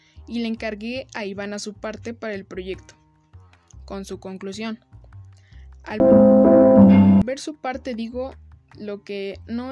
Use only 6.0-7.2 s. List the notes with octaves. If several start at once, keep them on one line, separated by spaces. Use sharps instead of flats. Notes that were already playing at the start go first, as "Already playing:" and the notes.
Already playing: G#3 C4 E4
G#3
C4 E4
G2